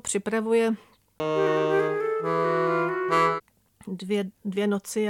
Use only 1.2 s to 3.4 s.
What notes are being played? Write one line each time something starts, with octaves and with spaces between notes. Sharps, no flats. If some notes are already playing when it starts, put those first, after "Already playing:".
Already playing: D#3
G4
F#4
G4
G4
G#4
A4
E3 G#4
F#4
F4
F#4
E3 G#4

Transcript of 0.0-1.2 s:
připravuje